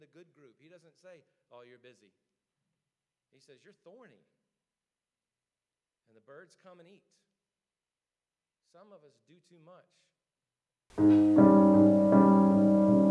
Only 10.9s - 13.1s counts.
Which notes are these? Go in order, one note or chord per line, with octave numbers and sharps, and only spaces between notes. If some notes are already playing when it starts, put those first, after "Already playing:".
G#2
G3 C#4
G#2
G3 C#4
G#2
G3 C#4